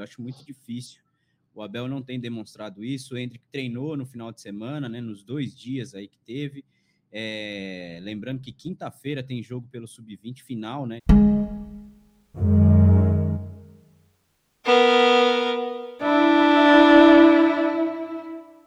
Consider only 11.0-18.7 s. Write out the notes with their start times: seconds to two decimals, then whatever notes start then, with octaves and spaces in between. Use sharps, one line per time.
11.09 G#3
12.38 F#2 D#3 G#3
14.65 B3 A#4
16.03 D4 E4